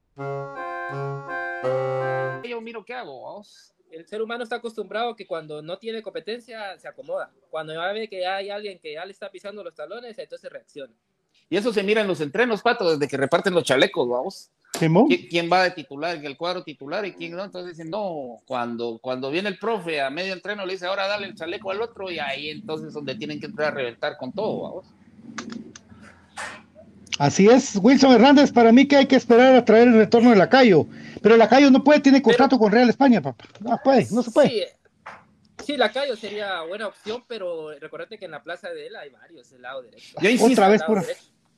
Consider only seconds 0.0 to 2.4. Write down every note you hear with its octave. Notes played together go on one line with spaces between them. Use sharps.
C#3 C#4
F4 C5 G5
C#3 C#4
F4 C5 G5
C3 C#4
F4 C5 G5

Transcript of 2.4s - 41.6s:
ellos, miro qué hago, vamos. el ser humano está acostumbrado que cuando no tiene competencia se acomoda. Cuando ya ve que hay alguien que ya le está pisando los talones, entonces reacciona. Y eso se mira en los entrenos, Pato, desde que reparten los chalecos, vamos. Simón. ¿Qui- ¿Quién va de titular en el cuadro titular y quién no? Entonces dicen, no, cuando, cuando viene el profe a medio entreno le dice, ahora dale el chaleco al otro y ahí entonces donde tienen que entrar a reventar con todo, vamos. Así es, Wilson Hernández, para mí que hay que esperar a traer el retorno de Lacayo. Pero Lacayo no puede, tiene contrato con Real España, papá. No puede, no se puede. Sí, sí, Lacayo sería buena opción, pero recordate que en la plaza de él hay varios, el lado derecho. Yo insisto, Otra vez por- derecho.